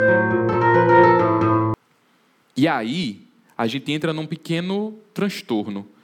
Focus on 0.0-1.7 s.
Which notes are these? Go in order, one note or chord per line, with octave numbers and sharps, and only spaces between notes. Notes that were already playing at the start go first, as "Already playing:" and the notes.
Already playing: A2 C5
F#3
A#2
A#2 A4
A#4
F3 B4
A#4
F3
A4
A2
A2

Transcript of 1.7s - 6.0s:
E aí, a gente entra num pequeno transtorno,